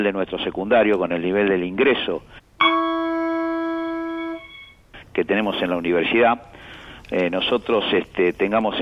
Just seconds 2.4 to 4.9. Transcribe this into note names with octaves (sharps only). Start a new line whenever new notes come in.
E4 C#6